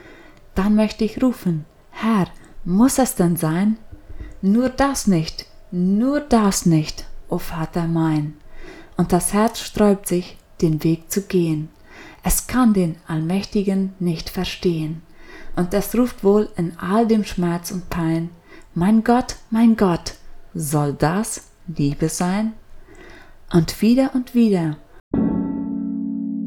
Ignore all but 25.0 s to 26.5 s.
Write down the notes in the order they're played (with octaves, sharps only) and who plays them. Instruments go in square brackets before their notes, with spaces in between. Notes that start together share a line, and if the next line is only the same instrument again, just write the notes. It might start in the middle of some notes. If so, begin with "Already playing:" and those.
[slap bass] F#3 A3 C#4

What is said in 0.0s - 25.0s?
dann möchte ich rufen, Herr, muss es denn sein? Nur das nicht, nur das nicht, o Vater mein. Und das Herz sträubt sich, den Weg zu gehen. Es kann den Allmächtigen nicht verstehen. Und es ruft wohl in all dem Schmerz und Pein, mein Gott, mein Gott, soll das Liebe sein? Und wieder und wieder,